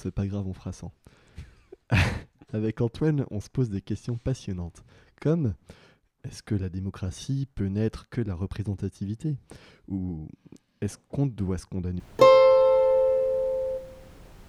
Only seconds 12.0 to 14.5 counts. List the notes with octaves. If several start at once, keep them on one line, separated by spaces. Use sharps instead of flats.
A4 C5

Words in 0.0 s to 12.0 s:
c'est pas grave, on fera sans. Avec Antoine, on se pose des questions passionnantes, comme est-ce que la démocratie peut n'être que la représentativité? Ou est-ce qu'on doit se condamner